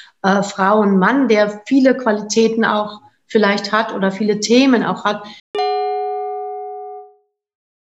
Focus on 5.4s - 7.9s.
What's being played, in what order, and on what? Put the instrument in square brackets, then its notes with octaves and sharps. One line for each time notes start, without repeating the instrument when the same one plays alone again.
[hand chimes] G#4 F#5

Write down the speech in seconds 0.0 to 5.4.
äh, Frau und Mann, der viele Qualitäten auch vielleicht hat oder viele Themen auch hat,